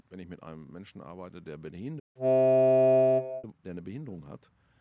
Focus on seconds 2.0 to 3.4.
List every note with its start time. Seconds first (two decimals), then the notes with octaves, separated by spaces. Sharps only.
2.18 C3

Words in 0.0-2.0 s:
Wenn ich mit einem Menschen arbeite, der, der